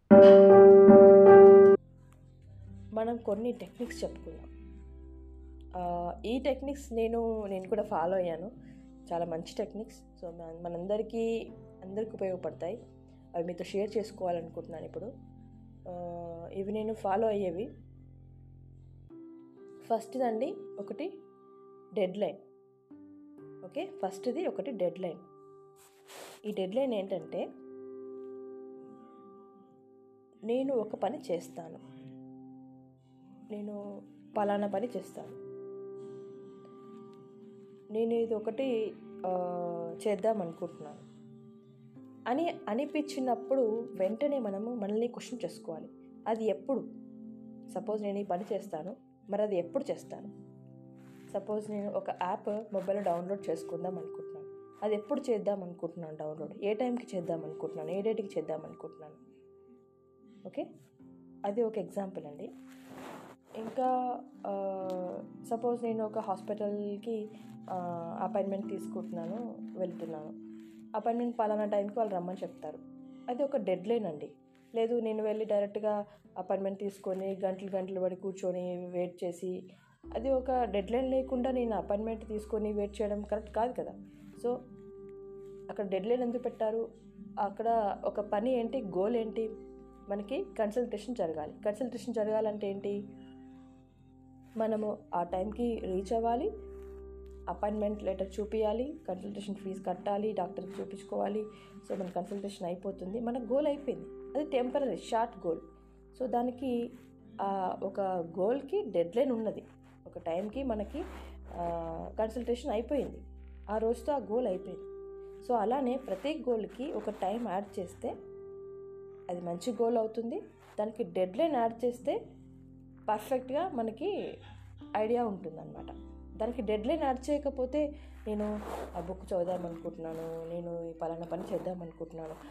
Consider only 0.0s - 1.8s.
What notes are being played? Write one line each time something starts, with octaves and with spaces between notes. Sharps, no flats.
G3
G4
G3
G4